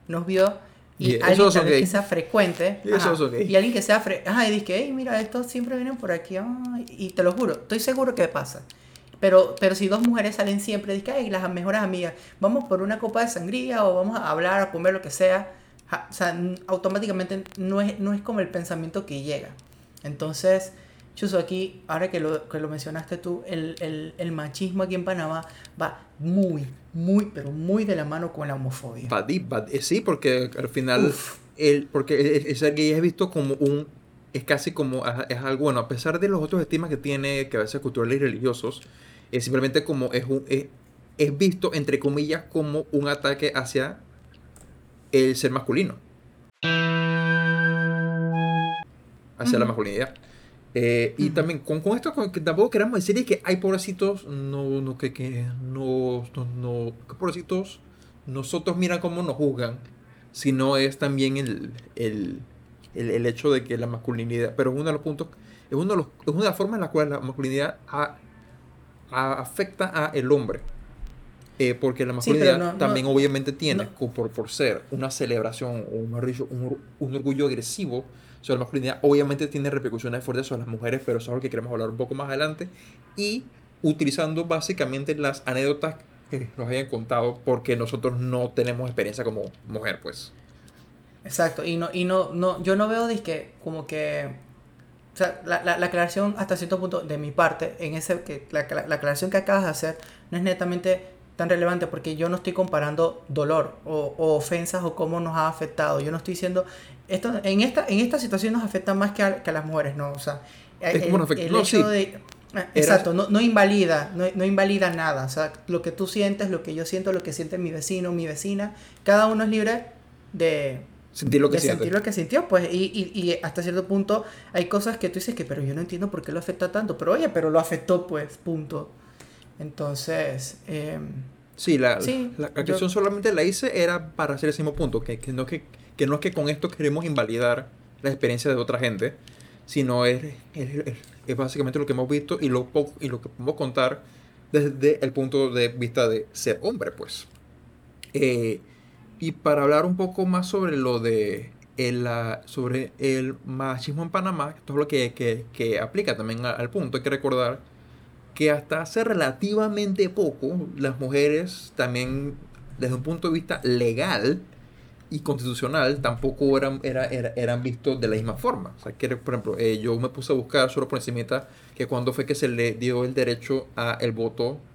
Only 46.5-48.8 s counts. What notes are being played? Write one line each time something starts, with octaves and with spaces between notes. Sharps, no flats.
E3 G6
G#5